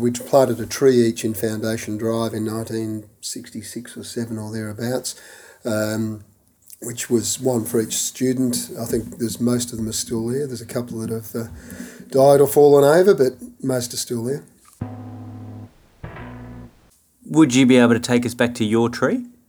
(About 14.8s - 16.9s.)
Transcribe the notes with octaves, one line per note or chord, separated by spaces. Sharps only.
G#2 B3 C4
D#1 A2 E3
A#1 B3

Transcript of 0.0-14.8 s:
We planted a tree each in Foundation Drive in 1966 or 7 or thereabouts, um, which was one for each student. I think there's most of them are still there. There's a couple that have uh, died or fallen over, but most are still there,